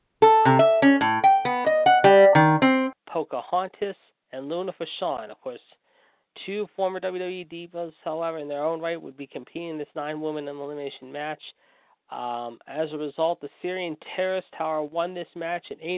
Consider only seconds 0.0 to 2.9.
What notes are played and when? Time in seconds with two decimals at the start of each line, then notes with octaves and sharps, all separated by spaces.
0.22 A4
0.45 C3
0.59 E5
0.82 C#4
1.01 A2
1.24 G5
1.45 B3
1.66 D#5
1.86 F#5
2.04 G3
2.35 D#3
2.62 C4